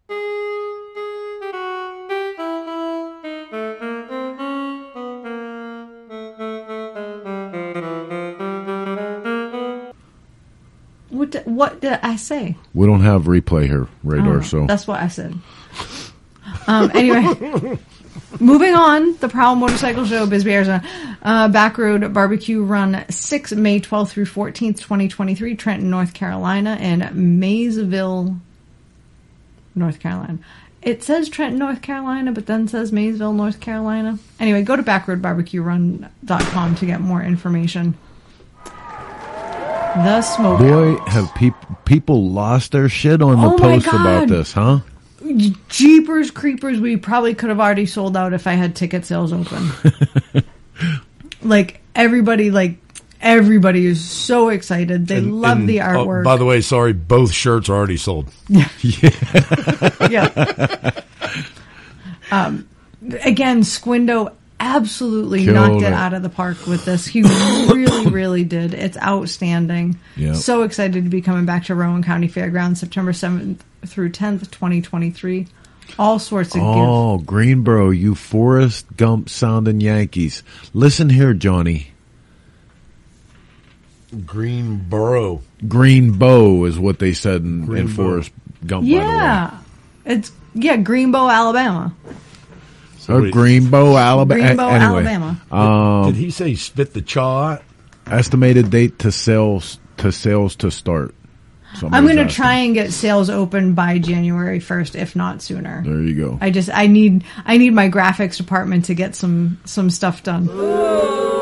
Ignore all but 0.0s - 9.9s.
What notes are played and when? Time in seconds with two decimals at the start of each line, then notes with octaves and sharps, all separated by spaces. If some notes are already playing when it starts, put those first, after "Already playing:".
0.10 G#4
0.96 G#4
1.41 G4
1.53 F#4
2.09 G4
2.38 E4
2.67 E4
3.24 D#4
3.52 A3
3.81 A#3
4.10 C4
4.38 C#4
4.95 B3
5.24 A#3
6.09 A3
6.39 A3
6.68 A3
6.95 G#3
7.25 G3
7.53 F3
7.74 F3
7.81 E3
8.10 F3
8.39 G3
8.67 G3
8.86 G3
8.96 G#3
9.25 A#3
9.52 B3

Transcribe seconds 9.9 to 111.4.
What did, what did I say? We don't have replay here, radar. Oh, so that's what I said. Um, anyway, moving on. The Prowl Motorcycle Show, Bisbee, Arizona. Uh, Backroad Barbecue Run 6, May 12th through 14th, 2023, Trenton, North Carolina, and Maysville, North Carolina. It says Trenton, North Carolina, but then says Maysville, North Carolina. Anyway, go to backroadbarbecuerun.com to get more information. The smoke. boy, have peop- people lost their shit on the Oh post about this, huh? Jeepers creepers, we probably could have already sold out if I had ticket sales open. like everybody like everybody is so excited. They And- love and, the oh, artwork. by the way, sorry, both shirts are already sold. yeah. Um, again, Squindo absolutely Killed knocked it, it. out of the park with this. He really, really did. It's outstanding. Yep. So excited to be coming back to Rowan County Fairgrounds September 7th through 10th, 2023. All sorts of gifts. Oh, Greenboro, you Forrest Gump sounding Yankees. Listen here, Johnny. Greenboro. Greenbow is what they said in, in Forrest Gump, by the way. Yeah. It's, yeah, Greenbow, Alabama. Oh, Greenbow, Alabama. Greenbow, anyway, Alabama. Um, Did he say spit the chaw? Estimated date to sales to sales to start. I'm going to try and get sales open by January 1st, if not sooner. There you go. I just I need I need my graphics department to get some some stuff done.